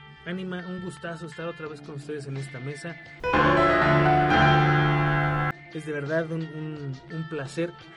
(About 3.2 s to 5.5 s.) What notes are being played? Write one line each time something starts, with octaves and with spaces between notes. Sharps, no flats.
B4
D2 D3 F3 C5
C#5
E5
D#5
D2 D3 F3 E5
F#5
D2 D3 F3 G5
G5